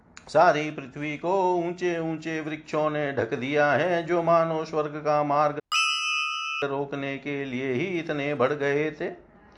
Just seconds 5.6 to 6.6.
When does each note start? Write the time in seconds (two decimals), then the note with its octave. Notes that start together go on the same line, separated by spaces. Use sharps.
5.72 D#6 E6 D#7 E7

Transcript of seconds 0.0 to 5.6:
सारी पृथ्वी को ऊँचे ऊँचे वृक्षों ने ढक दिया है, जो मानो स्वर्ग का मार्ग